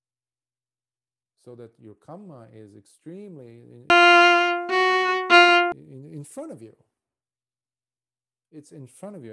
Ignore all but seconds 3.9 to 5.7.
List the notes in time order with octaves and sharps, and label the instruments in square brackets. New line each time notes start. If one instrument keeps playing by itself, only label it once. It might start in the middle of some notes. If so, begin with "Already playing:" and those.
Already playing: [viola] F4
F#4
F4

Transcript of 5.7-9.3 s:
in, in front of you. It's in front of you.